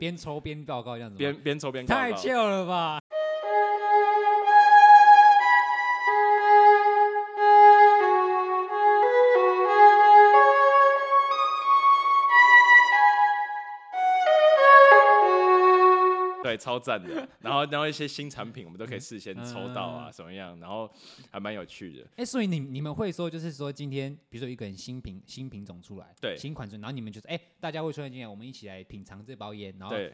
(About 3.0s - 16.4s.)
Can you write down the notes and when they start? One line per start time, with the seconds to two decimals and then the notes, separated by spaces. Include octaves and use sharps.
3.12 D#5
3.46 G#4
3.78 G#4
4.44 G#5
5.42 B5
5.75 B5
6.07 G#4
6.40 G#4
7.38 G#4
8.04 F#4
8.70 G#4
9.03 B4
9.35 F#4
9.68 G#4
10.01 G#4
10.33 C#5
10.99 C#6
11.31 D#6
11.64 C#6
12.30 B5
12.95 G#5
13.94 F#5
14.26 D#5
14.59 C#5
14.91 G#4
15.25 F#4